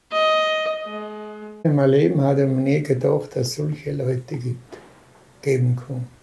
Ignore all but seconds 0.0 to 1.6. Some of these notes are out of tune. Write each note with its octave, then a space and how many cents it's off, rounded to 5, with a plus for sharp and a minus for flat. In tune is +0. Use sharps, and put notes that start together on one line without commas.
D#5 +10
G#3 +35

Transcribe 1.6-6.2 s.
in meinem Leben hat er mir nie gedacht, dass es solche Leute gibt, geben kann.